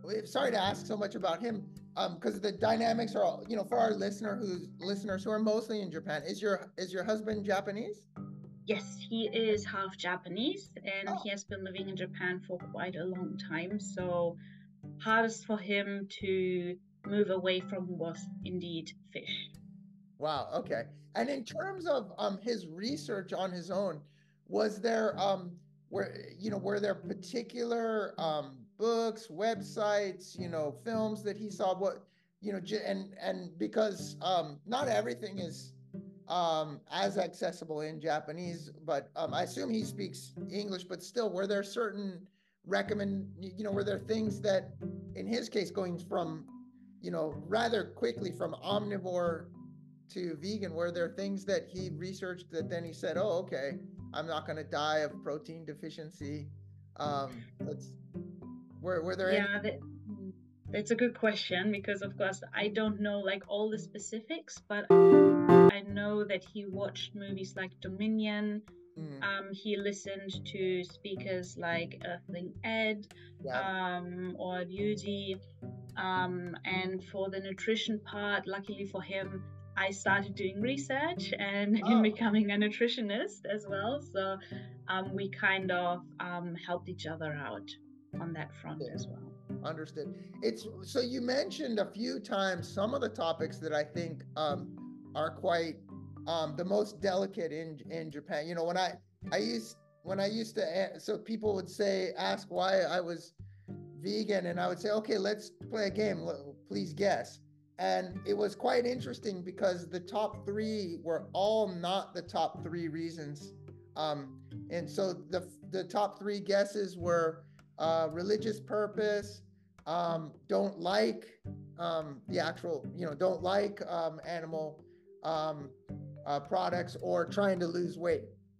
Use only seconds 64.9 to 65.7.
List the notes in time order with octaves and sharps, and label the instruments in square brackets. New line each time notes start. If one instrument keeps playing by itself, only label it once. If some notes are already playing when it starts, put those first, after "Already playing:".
Already playing: [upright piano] F3 [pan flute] G4
[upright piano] D4
[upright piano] F3 [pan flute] G4